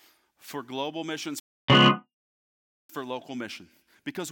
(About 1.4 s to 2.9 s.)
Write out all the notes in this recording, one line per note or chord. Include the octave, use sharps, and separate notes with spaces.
C#3 F3 G#3 B3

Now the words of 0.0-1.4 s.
for global missions,